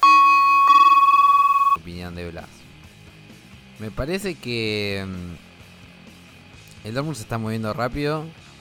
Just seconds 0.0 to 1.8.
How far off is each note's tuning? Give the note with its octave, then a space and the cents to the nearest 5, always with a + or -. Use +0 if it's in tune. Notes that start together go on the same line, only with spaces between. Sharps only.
C#6 +0
C#6 +30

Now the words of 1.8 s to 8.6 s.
opinión de Blas. Me parece que mm, el Dortmund se está moviendo rápido